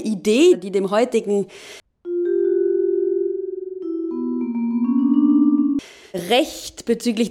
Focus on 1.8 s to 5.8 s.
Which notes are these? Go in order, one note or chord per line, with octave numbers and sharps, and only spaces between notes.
F4
G4
F#4
E4
B3
A#3
A#3
B3
C#4
D4
D4
D#4
D4
C#4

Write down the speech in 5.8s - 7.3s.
Recht bezüglich